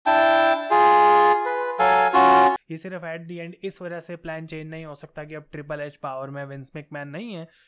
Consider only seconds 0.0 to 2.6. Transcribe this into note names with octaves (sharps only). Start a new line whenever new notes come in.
D4 E4 G5 A5
F4 G#4
B4
F#3 A4 F5 G#5
C#4 F4 F#4